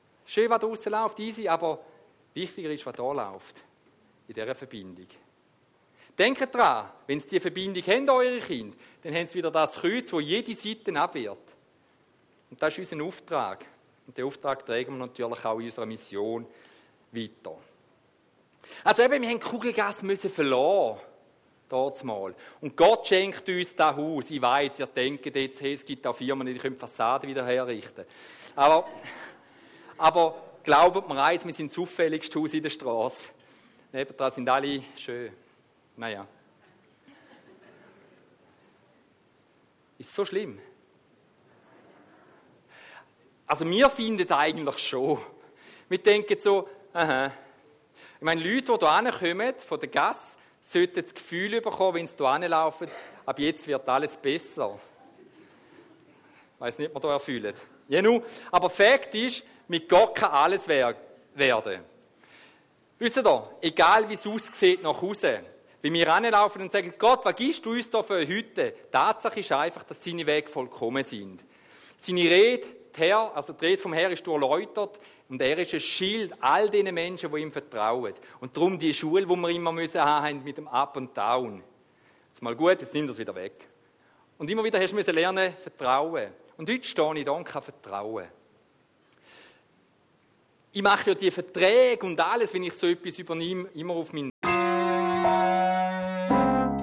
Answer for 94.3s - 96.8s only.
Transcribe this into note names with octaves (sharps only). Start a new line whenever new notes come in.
F#3 F4 D#6 C7 E7
E5 F#5 A#5
C#2 B3 C4 B5